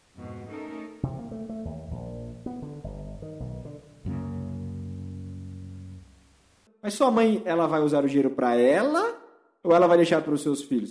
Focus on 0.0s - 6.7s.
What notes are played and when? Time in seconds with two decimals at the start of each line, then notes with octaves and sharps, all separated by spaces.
0.15 F2 G#2 B2
0.50 A3 C#4 D#4 A4 A#4
1.03 C3
1.19 A#3
1.31 A3
1.49 A3
1.65 D#2
1.91 A#1
2.46 B3
2.62 D3
2.84 G1
3.22 D#3
3.40 B1
3.65 D3
4.05 C2 F#2 C#3 A#3